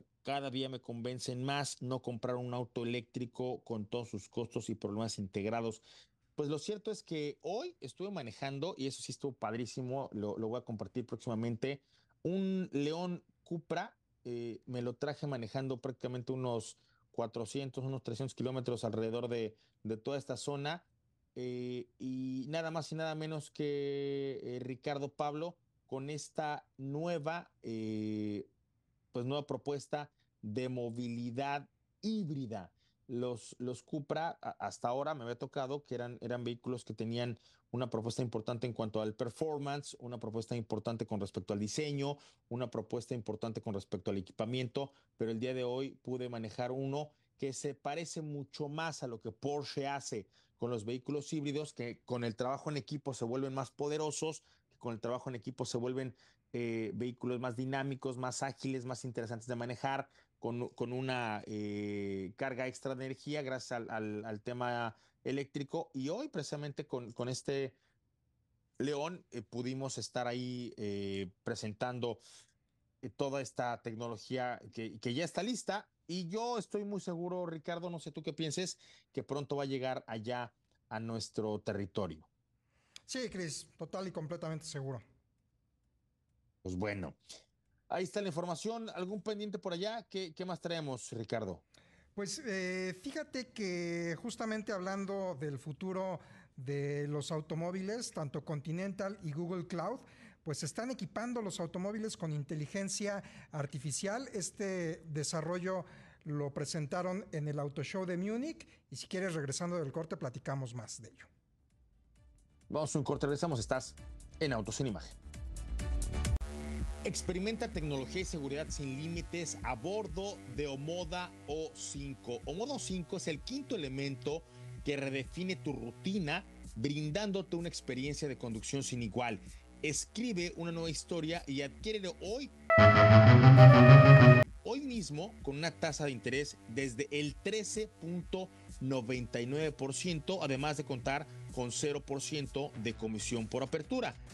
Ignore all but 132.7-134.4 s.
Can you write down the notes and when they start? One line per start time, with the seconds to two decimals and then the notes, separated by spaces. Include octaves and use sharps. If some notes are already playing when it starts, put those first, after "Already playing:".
Already playing: E5
132.78 G#2
132.95 G#2
133.10 A2
133.26 B2
133.42 C3
133.57 C3 D#5
133.69 B2 D5
133.80 D#5
133.89 C#3
134.04 C#3
134.20 B2